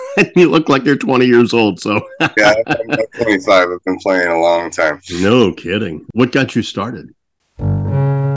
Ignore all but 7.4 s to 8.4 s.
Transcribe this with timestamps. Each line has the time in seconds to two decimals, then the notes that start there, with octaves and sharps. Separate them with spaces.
7.59 G1
7.89 C#3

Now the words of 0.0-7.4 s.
you look like you're 20 years old. So yeah, I'm 25. I've been playing a long time. No kidding. What got you started?